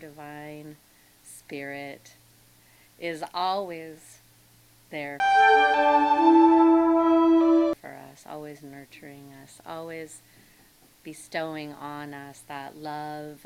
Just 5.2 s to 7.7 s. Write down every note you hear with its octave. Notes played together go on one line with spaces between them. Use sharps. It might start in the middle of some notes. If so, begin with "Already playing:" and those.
Already playing: G5
A4
D4
D4 A5
E4
E5
D5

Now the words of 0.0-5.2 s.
divine spirit, is always there